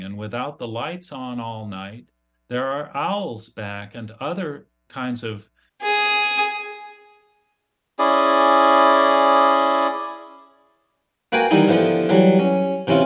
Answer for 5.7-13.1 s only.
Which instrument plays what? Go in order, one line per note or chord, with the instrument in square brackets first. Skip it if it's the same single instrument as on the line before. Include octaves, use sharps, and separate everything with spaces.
[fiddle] G#4 D#6
[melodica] C#4 E4 G#4 D5
[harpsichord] A#3 F#4 B4 G5 G#5
D#3 E3 G3 D#4 E4
D3 E3 F3 B3
E3 F#3 G3
C#4
C3 E3 C#4 E4 F4